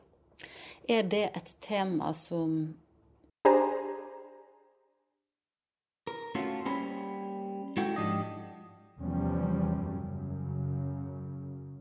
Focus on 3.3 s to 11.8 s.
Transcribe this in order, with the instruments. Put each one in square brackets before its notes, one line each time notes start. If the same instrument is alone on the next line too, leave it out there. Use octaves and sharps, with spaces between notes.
[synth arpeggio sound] D4 G4 G#4 C5 A#5
[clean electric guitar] A#4
A3 C#4 F4 F#4 A4
G3 A#3 C#4 C5 G#5 B5
G#3 E4 F#4 A4 F#5 G5
G#2 F3 D4 G4 D#5
[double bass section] E2 C3 F3 G3 C#4
F#2 C#3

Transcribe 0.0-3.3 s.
Er det et tema som